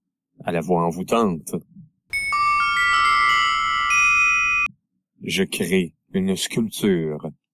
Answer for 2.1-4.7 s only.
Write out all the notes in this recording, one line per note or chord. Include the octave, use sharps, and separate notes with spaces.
C#7
D6
F6
B6
E6
C7
F#7
D#7